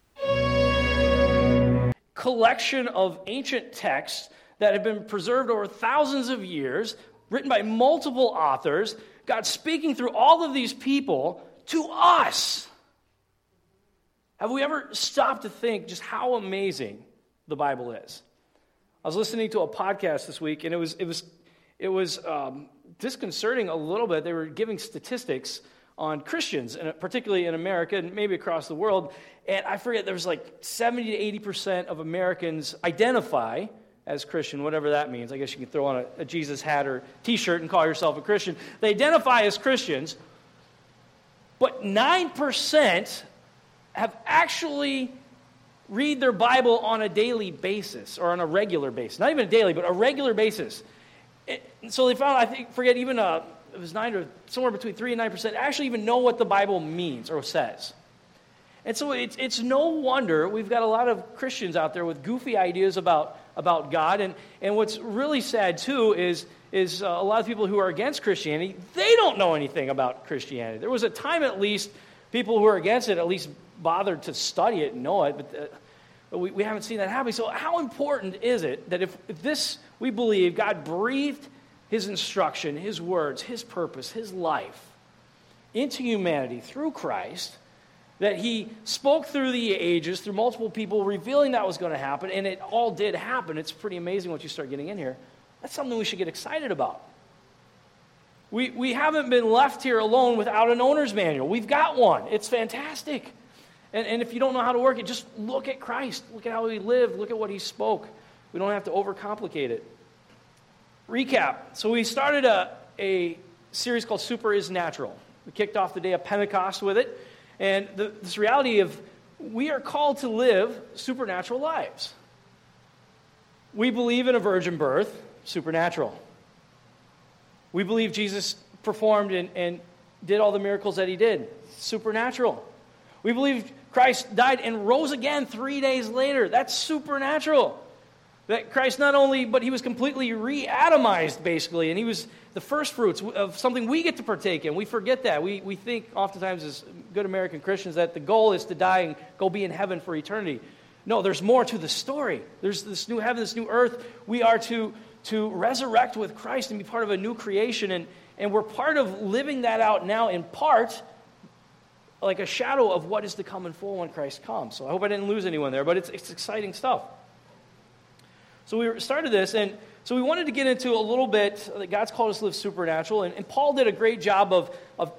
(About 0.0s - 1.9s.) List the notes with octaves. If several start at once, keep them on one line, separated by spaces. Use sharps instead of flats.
C#2 B2 F#3 B3 C#5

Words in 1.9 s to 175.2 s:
collection of ancient texts that have been preserved over thousands of years, written by multiple authors. God speaking through all of these people to us. Have we ever stopped to think just how amazing the Bible is? I was listening to a podcast this week, and it was, it was, it was um, disconcerting a little bit. They were giving statistics on Christians, and particularly in America and maybe across the world. And I forget, there was like 70 to 80% of Americans identify as Christian, whatever that means. I guess you can throw on a, a Jesus hat or t shirt and call yourself a Christian. They identify as Christians, but 9% have actually read their Bible on a daily basis or on a regular basis. Not even a daily, but a regular basis. So they found, I think, forget even a, uh, it was nine or somewhere between three and nine percent actually even know what the Bible means or says. And so it's, it's no wonder we've got a lot of Christians out there with goofy ideas about, about God. And, and what's really sad, too, is, is uh, a lot of people who are against Christianity, they don't know anything about Christianity. There was a time, at least, people who are against it at least bothered to study it and know it, but, uh, but we, we haven't seen that happen. So, how important is it that if, if this, we believe, God breathed his instruction, his words, his purpose, his life into humanity through Christ, that he spoke through the ages, through multiple people, revealing that was going to happen, and it all did happen. It's pretty amazing once you start getting in here. That's something we should get excited about. We, we haven't been left here alone without an owner's manual. We've got one. It's fantastic. And, and if you don't know how to work it, just look at Christ. Look at how he lived. Look at what he spoke. We don't have to overcomplicate it. Recap. So we started a, a series called Super is Natural. We kicked off the day of Pentecost with it. And the, this reality of we are called to live supernatural lives. We believe in a virgin birth, supernatural. We believe Jesus performed and, and did all the miracles that he did, supernatural. We believe Christ died and rose again three days later. That's supernatural. That Christ not only, but he was completely re atomized, basically, and he was the first fruits of something we get to partake in. We forget that. We, we think oftentimes, as good American Christians, that the goal is to die and go be in heaven for eternity. No, there's more to the story. There's this new heaven, this new earth. We are to, to resurrect with Christ and be part of a new creation, and, and we're part of living that out now in part like a shadow of what is to come in full when Christ comes. So I hope I didn't lose anyone there, but it's, it's exciting stuff. So we started this, and so we wanted to get into a little bit that God's called us to live supernatural, and, and Paul did a great job of, of